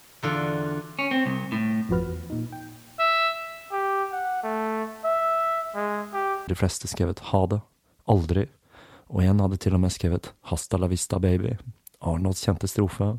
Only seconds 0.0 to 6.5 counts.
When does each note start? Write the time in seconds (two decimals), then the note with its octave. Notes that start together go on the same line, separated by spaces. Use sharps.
0.23 E2 D3 F4 F#4
0.99 C#4
1.11 C4
1.26 C2
1.52 A2
1.89 G#1 F2 F3 F#4 B4 F6
2.06 E2
2.30 A#2 D#4
2.52 G5
2.99 E5
3.72 G4
4.12 F#5
4.43 A3
5.05 E5
5.75 G#3
6.14 G4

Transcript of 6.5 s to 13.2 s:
de fleste skrevet ha det, aldri, og en hadde til og med skrevet hasta la vista baby, Arnolds kjente strofe